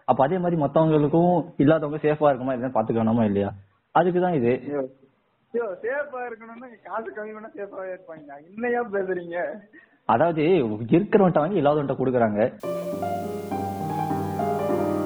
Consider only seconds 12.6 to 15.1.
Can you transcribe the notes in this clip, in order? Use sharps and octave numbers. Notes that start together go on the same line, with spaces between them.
F3 D5
D5
G2
F5
G#3
G2 G5
D#3 G5
G#5
G5
G2
G#3 F5
D5
G2 F4
D#4